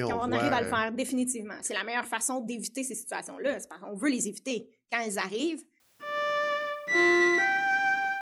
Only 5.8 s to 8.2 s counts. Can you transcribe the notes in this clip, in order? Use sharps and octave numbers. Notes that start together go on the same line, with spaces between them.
D5
F4 B6
G5